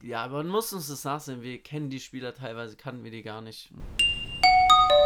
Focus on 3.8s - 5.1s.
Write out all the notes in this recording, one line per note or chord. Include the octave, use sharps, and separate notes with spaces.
F7
F#5
D#6
D5